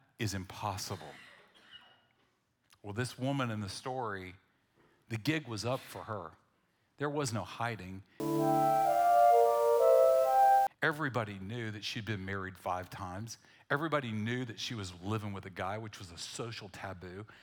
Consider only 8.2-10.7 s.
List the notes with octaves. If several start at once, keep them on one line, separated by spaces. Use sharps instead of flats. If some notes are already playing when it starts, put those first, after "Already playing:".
Already playing: D3 A3 E4
E5 G5
D5 F5
A#4 D5
C5 E5
E5 G5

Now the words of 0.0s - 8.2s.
is impossible. Well, this woman in the story, the gig was up for her. There was no hiding.